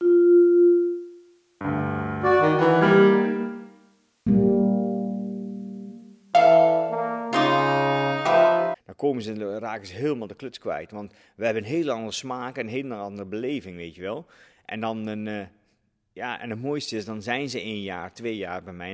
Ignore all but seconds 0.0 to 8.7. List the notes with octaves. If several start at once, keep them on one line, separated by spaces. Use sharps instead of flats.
F4
D2 G2
F#4 D5
D#3
E3 D#4 F#5
G3 A#3 F6 G#6
G3 A#3
E3 A4 D5 E5 F5
A#3
C#3 D#4 F4 C6 D6
F3 G4 B4 E5 F5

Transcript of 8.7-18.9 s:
Dan komen ze, dan raken ze helemaal de kluts kwijt. Want we hebben een hele andere smaak en een hele andere beleving, weet je wel. En dan een. eh, ja, en het mooiste is, dan zijn ze één jaar, twee jaar bij mij en